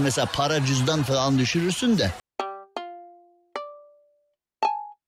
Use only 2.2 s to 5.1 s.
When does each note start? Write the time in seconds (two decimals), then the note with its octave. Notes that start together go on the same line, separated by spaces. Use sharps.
2.40 G3
2.76 F4
3.56 D5
4.63 G#5 A5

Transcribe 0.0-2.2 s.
mesela para cüzdan falan düşürürsün de